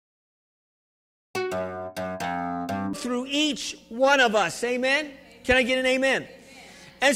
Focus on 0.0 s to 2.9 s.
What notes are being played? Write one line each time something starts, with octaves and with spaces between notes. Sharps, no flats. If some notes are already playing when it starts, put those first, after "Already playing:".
F#4
F#2
F#2
F2
G2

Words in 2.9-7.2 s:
through each one of us. Amen? Can I get an amen? amen? And